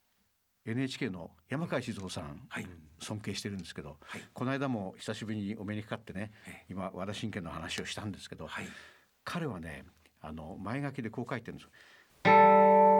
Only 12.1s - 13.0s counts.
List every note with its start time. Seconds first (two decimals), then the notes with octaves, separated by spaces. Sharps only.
12.25 G3 A4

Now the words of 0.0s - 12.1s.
NHK の山川静夫さん、はい。尊敬してるんですけど、はい。この間も久しぶりにお目にかかってねええ。今和田信玄の話をしたんですけど、はい。彼はねあの前書きでこう書いてるんです。よ